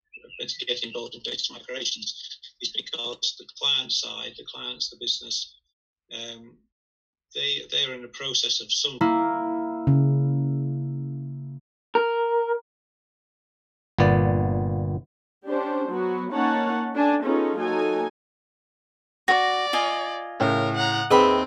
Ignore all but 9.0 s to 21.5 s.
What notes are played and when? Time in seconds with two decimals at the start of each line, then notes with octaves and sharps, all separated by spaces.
9.01 A#3 E4
9.87 C#3
11.95 A#4
13.99 G1 A#2 B3 D5
15.47 C#4 D4 G4 C5
15.90 F#3 B3 F#4
16.32 A#3 C#4 D#4 C#5 F#5 A5
16.95 D4 A4 G#5 A5
17.25 B3 C#4 D#4 F4 G#4 A4
17.58 F#3 A#3 D#4 A4 G#5
19.28 F#4 D5 A#6
19.73 F4 D#5 G#5
20.40 A2 C#3 A#4
20.76 F#5 A#5
21.10 D#2 C4 G#4 B4 D#5 E5 G5 B5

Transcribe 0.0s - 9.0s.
for to get involved in data migrations is because the client side, the clients, the business, um, they they are in the process of some